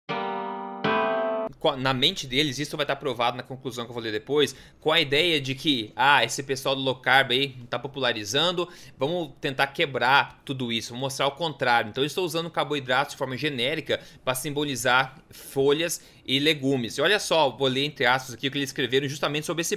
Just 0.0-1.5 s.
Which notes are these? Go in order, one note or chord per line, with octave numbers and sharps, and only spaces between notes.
G3 A#3 B3
A3 B3 C4 E4 G4 B4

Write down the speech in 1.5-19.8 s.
na mente deles, isso vai estar provado na conclusão que eu vou ler depois, com a ideia de que, ah, esse pessoal do low carb aí está popularizando, vamos tentar quebrar tudo isso, mostrar o contrário. Então, eu estou usando carboidratos de forma genérica para simbolizar folhas e legumes. E olha só, vou ler entre aspas aqui o que eles escreveram justamente sobre esse